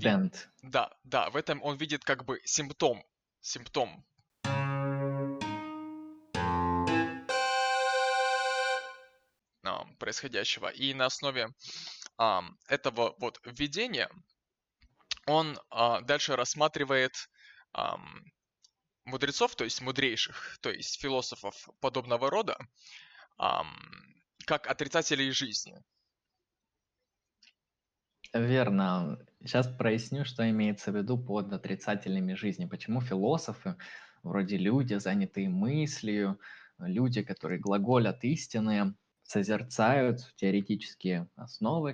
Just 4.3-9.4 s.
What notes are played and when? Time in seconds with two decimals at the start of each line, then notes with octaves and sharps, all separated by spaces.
4.44 C#3
5.41 D#4
6.35 F2
6.87 E3
7.29 C5 G5 F#6